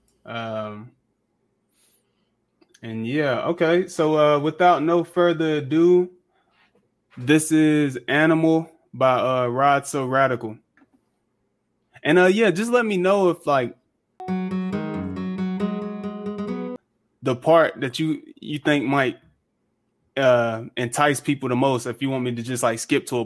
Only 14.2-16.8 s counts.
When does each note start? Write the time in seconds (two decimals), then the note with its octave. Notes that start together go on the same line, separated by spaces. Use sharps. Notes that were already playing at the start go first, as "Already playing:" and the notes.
Already playing: F#4
14.28 F#3
14.51 F#3
14.72 D#3 G#3
14.94 F#2
15.16 F#3
15.38 F#3
15.60 F#3 G#3
15.82 F#3
16.04 G#3
16.26 G#3
16.38 G#3
16.47 F#3 B3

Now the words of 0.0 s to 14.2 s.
Um and yeah, okay. So uh without no further ado, this is Animal by uh Rod So Radical. And uh yeah, just let me know if like